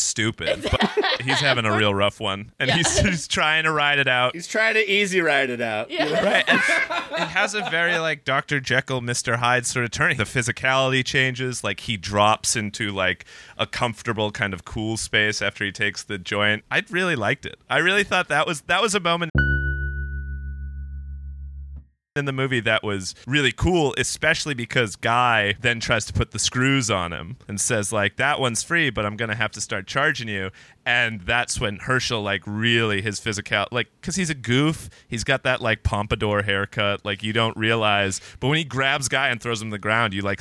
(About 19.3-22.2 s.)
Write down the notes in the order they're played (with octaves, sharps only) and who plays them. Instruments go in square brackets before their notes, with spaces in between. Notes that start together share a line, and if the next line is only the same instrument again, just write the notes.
[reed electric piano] C#2 F#6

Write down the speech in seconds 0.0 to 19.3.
stupid, but he's having a real rough one. And he's, he's trying to ride it out. He's trying to easy ride it out. Yeah, Right. And it has a very like Dr. Jekyll, Mr. Hyde sort of turning. The physicality changes, like he drops into like a comfortable kind of cool space after he takes the joint. I really liked it. I really thought that was that was a moment